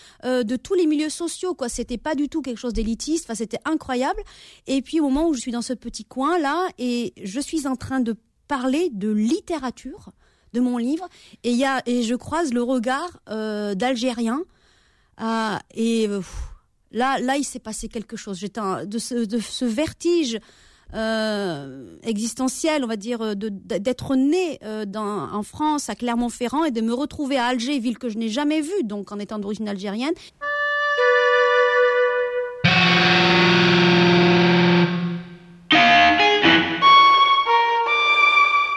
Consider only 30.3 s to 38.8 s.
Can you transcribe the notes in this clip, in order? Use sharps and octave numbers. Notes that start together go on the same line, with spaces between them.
D5
B4
F3 F#4
D#4 F5
G#4
F2 E3
C#6
A#4
D6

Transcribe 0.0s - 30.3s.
euh, de tous les milieux sociaux quoi. C'était pas du tout quelque chose d'élitiste. Enfin c'était incroyable. Et puis au moment où je suis dans ce petit coin là et je suis en train de parler de littérature de mon livre et il y a et je croise le regard euh, ah, et euh, là là il s'est passé quelque chose. J'étais de ce de ce vertige euh, existentiel, on va dire, de- d'être né euh, dans, en France, à Clermont-Ferrand, et de me retrouver à Alger, ville que je n'ai jamais vue, donc en étant d'origine algérienne,